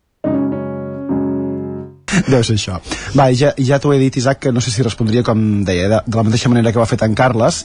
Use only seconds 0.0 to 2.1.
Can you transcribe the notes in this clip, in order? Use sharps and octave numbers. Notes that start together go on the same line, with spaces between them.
F#2 C#3 G#3 D#4
C#4
C#4
F#2 C#3 G#3